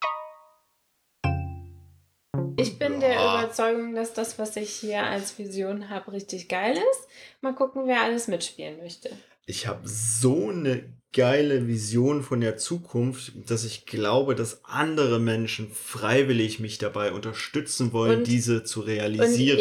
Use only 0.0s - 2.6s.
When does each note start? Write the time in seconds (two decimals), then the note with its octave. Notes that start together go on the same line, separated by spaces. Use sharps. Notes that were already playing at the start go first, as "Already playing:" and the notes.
0.02 D#5 A#5 B5 C#6 D#6
1.24 F2 C#3 F4 G5 E7
2.34 C#3 F3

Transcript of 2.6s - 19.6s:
Ich bin ja. der Überzeugung, dass das, was ich hier als Vision habe, richtig geil ist. Mal gucken, wer alles mitspielen möchte. Ich habe so eine geile Vision von der Zukunft, dass ich glaube, dass andere Menschen freiwillig mich dabei unterstützen wollen, und, diese zu realisieren.